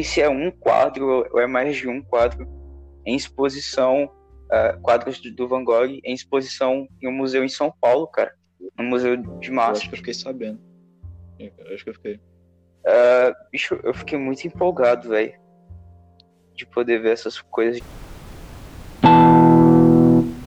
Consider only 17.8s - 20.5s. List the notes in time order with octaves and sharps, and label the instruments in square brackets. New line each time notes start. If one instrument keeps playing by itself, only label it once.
[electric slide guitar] B2 E3 A5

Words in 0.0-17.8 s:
se é um quadro ou é mais de um quadro em exposição, uh, quadros do Van Gogh em exposição em um museu em São Paulo, cara, no Museu de Massa. acho que eu fiquei sabendo. Eu acho que eu fiquei. Uh, bicho, eu fiquei muito empolgado, velho. De poder ver essas coisas